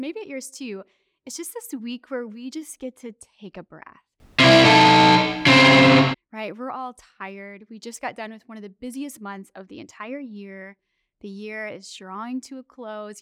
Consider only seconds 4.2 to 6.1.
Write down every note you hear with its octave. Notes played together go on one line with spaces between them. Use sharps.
C3 E4
D#4 A4
C#3 C4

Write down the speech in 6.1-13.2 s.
right? We're all tired. We just got done with one of the busiest months of the entire year. The year is drawing to a close.